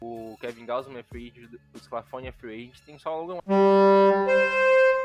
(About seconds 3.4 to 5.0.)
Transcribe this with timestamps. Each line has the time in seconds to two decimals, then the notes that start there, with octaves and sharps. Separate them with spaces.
3.49 G3
4.27 C5